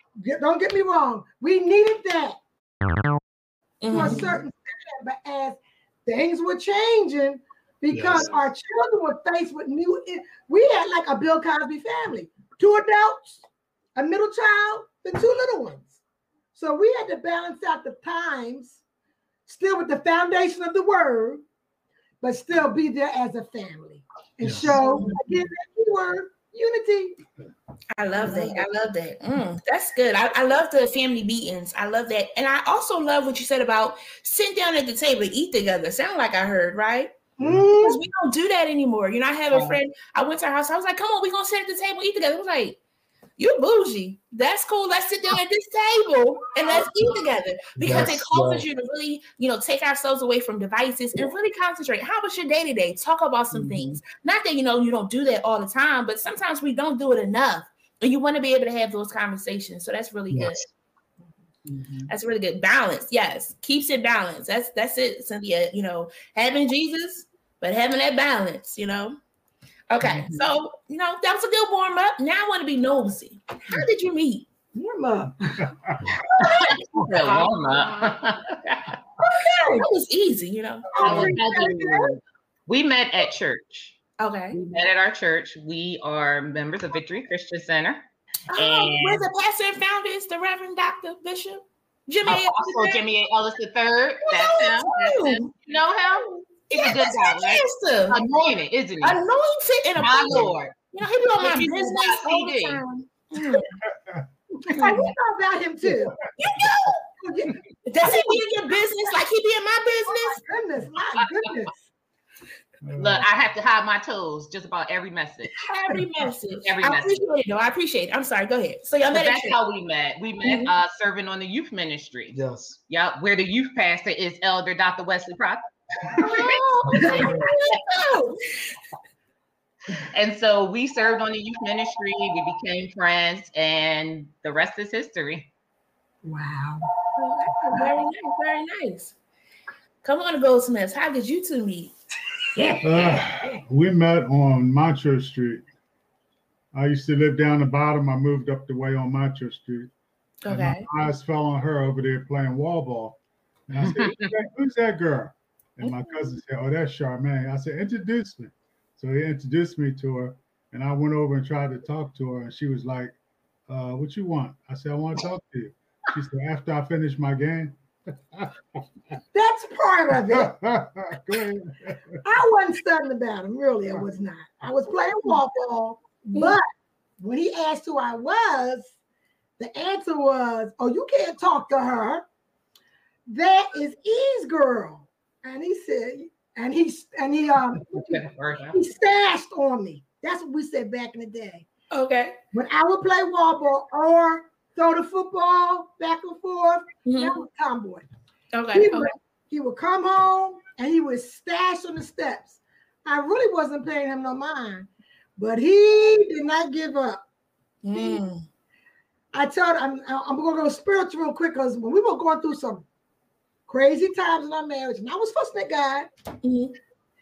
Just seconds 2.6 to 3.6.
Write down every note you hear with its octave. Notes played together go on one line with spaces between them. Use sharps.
G2
E2
G#2
D3